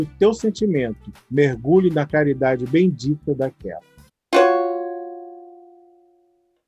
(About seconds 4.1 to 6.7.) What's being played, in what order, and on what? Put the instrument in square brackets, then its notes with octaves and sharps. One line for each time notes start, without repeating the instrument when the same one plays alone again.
[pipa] F4 F#4 C#5